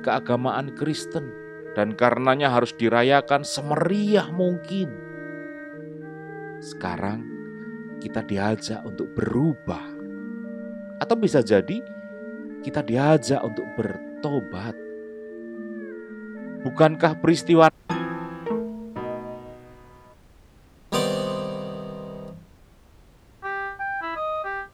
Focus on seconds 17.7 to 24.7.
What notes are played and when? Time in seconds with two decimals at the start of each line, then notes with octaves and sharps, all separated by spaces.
17.89 E3 F3 C4 A5 D#6 G#6
18.46 A3 A#4
18.96 B2 D#4
20.92 C2 D#3 B3 C5 D5
23.43 G4
23.80 G5
24.02 E4
24.16 D#5
24.44 G4